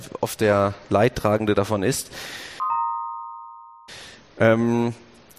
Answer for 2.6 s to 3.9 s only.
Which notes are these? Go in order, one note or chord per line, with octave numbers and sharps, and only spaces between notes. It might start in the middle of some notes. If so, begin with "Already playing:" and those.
Already playing: C6 D#6
A#5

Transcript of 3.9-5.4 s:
Ähm,